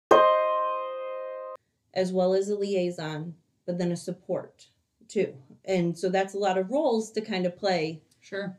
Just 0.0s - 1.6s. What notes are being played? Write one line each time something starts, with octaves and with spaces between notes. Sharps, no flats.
C5 D#5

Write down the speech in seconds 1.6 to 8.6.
as well as a liaison, but then a support too. And so that's a lot of roles to kind of play Sure.